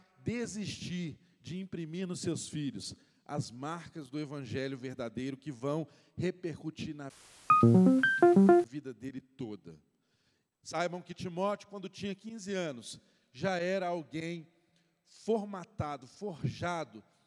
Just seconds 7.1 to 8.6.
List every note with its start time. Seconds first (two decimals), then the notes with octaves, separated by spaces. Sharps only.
7.50 D#6
7.63 A#2
7.74 F#3
7.86 C4
8.03 G6
8.22 F4
8.36 G3
8.49 F4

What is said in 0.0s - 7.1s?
desistir de imprimir nos seus filhos as marcas do evangelho verdadeiro que vão repercutir na